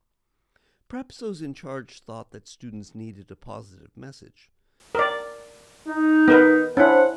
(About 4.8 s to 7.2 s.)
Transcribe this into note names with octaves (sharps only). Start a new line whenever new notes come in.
A#4 D5
D#4
B3 A#4 B4
C#4 D4 E4 C5 F#5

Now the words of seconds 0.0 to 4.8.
Perhaps those in charge thought that students needed a positive message,